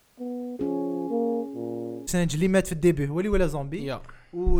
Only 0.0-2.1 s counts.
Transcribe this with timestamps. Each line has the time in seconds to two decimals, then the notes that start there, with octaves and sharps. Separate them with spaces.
0.19 B3
0.59 F3 C#4 G#4
1.10 A#3
1.55 A#2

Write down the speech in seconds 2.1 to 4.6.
Strange اللي مات في ال début هو اللي ولا zombie؟ yeah. و